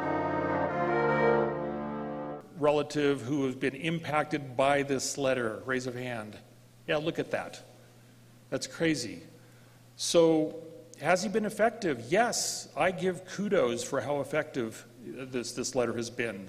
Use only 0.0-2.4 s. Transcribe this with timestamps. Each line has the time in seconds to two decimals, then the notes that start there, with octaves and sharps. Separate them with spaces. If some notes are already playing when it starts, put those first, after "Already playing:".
Already playing: F#2 D3 F3 D#4
0.48 D4
0.57 D#4
0.67 D2 D3 F3 F4
0.87 A#4
1.07 A#4
1.48 D2 D3 F3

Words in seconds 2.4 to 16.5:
relative who has been impacted by this letter? Raise of hand. Yeah, look at that. That's crazy. So, has he been effective? Yes, I give kudos for how effective this, this letter has been.